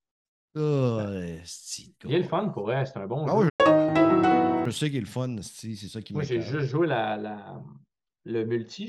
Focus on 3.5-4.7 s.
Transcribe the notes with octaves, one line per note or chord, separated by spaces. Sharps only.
C#5
D#3 D#4 D#5
D#3
E4 E5
F#3
F#4 F#5
B3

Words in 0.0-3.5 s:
Esti Il est le fun pour elle, c'est un bon Ah jeu.